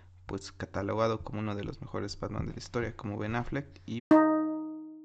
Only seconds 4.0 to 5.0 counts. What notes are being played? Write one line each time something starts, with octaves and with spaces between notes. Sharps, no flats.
D#4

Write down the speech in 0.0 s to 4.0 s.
pues catalogado como uno de los mejores Batman de la historia como Ben Affleck y